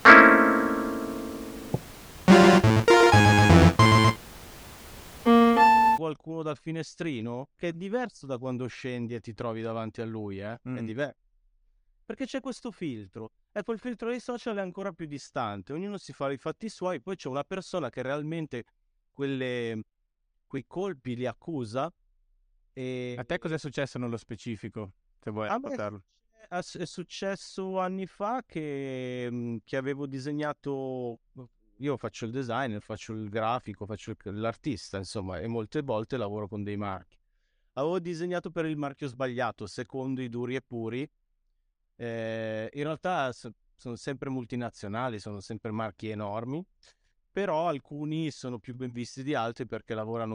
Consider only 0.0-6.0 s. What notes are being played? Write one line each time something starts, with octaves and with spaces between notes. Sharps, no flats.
A3 A#3 C4 C#4 D#4 E4
F#3 G3 F4
A2
F4 A#4
G#2 G#5
F2 E3
A2 C6
A#3
A5